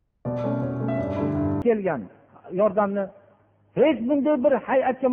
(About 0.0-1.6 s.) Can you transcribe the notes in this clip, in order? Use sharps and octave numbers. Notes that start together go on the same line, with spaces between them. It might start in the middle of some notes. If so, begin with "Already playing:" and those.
B2 D5
A3 C#4
B2 C#5
A3 C#4
E5
G2 D5
D3 A3 E4
G2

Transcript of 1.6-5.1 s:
kelgan yordamni hech bunday bir hay'atga